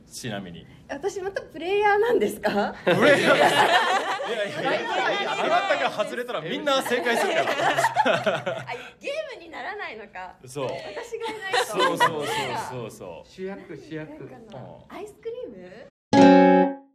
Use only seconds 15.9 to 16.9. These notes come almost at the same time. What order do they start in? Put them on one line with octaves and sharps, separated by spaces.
C#4 F#3 C4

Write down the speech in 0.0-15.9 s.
ちなみに。私またプレイヤーなんですか？プレイヤーいやいやいや。あなたが外れたらみんな正解するから。あゲームにならないのか。そう。私がいないと。そうそうそうそうそう。主役主役。アイスクリーム？